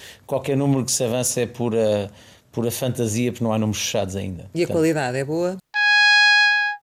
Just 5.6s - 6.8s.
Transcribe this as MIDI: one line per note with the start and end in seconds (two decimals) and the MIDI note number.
5.76 6.72 80